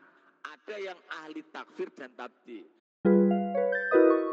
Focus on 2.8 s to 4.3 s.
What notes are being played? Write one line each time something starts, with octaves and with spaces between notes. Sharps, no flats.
G3 F4 G#4 B4
F5
B4 C#5
G6 A6
E4 F#4 A#4 B4 D#5 D#6
C#6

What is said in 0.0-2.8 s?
ada yang ahli takfir dan tabdi.